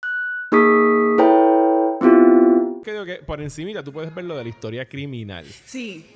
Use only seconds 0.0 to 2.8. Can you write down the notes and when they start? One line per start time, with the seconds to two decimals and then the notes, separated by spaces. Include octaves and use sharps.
0.03 F#6
0.52 A#3 D#4 G#4 C#6 D#6 B6
1.18 E4 A4 B4 C#5 G5 A#5
2.01 B3 C4 E4 F4 G4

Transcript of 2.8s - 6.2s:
que digo que por encimita tú puedes ver lo de la historia criminal. Sí,